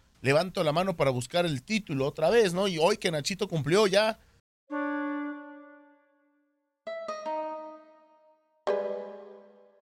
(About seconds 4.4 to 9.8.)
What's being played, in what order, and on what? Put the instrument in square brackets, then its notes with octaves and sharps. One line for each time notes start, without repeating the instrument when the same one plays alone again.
[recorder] D4 [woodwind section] C#5
[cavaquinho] E5
D#5
D#4
[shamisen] G3 G#3 B4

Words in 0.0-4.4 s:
levanto la mano para buscar el título otra vez, ¿no? Y hoy que Nachito cumplió ya